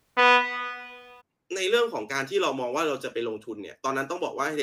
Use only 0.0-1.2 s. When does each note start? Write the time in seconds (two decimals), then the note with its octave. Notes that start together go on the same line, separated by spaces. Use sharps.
0.17 B3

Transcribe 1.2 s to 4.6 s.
ในเรื่องของการที่เรามองว่าเราจะไปลงทุนเนี่ย ตอนนั้นต้องบอกว่า